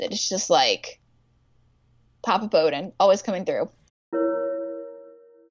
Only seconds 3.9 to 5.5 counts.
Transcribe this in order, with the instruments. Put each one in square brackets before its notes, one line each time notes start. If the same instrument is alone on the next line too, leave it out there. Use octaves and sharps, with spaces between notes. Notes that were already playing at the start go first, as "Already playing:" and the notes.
[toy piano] E4 A#4 C#5